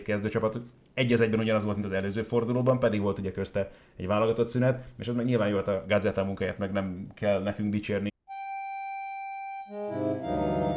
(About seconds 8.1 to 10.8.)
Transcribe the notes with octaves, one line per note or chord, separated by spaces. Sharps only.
G5
G#3
G#2 C3 E4
D2 G2 E3 F#3 D#4 F5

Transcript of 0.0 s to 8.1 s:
kezdőcsapat egy az egyben ugyanaz volt, mint az előző fordulóban, pedig volt ugye közte egy válogatott szünet, és az meg nyilván jó volt a Gazetta munkáját, meg nem kell nekünk dicsérni